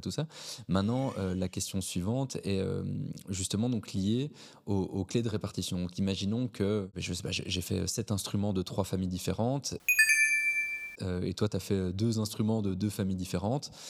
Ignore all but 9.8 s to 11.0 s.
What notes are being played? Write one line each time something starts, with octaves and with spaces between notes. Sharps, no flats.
D#7
A6
D7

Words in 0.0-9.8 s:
et tout ça. Maintenant, la question suivante est euh, justement donc liée aux, clés de répartition. Donc, imaginons que je sais pas, j'ai fait sept instruments de trois familles différentes